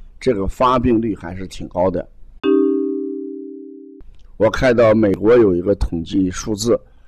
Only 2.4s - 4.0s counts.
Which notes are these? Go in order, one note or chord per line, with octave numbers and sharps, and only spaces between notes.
C#4 D#4 G4